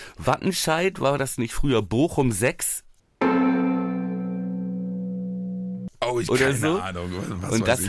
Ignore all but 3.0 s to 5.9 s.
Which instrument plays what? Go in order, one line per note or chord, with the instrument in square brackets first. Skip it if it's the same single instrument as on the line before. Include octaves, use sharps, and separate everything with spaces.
[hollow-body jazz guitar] B1 C4 A4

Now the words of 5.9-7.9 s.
Oh, ich Oder keine so. Ahnung. Was Und das ich.